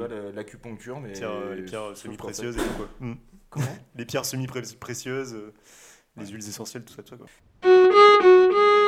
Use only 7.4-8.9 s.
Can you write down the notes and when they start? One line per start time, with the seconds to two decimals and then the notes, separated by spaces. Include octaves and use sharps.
7.64 F#4
7.93 G#4
8.23 F#4
8.53 G#4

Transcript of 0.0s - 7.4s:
vois, la- l'acupuncture, mais. Pierres, euh, les pierres semi-précieuses et tout, quoi. Mm. Comment? Les pierres semi-précieuses, euh, les huiles essentielles, tout ça, tout ça, quoi.